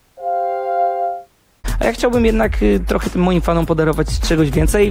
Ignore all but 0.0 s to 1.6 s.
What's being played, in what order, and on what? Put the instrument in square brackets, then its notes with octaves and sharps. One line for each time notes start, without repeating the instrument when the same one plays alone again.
[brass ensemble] G4 C5 F5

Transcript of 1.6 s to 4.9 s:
A ja chciałbym jednak y, trochę tym moim fanom podarować czegoś więcej.